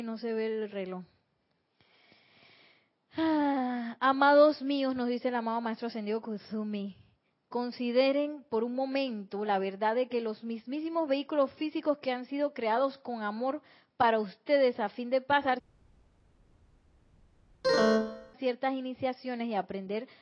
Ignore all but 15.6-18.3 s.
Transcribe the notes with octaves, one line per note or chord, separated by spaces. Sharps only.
A3 D4 A#4 C5